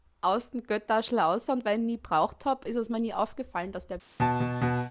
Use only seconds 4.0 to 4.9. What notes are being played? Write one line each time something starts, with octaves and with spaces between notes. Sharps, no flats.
B2 A5
B2
B2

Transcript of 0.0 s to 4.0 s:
Aus dem aus und weil ich ihn nie braucht habe, ist es mir nie aufgefallen, dass der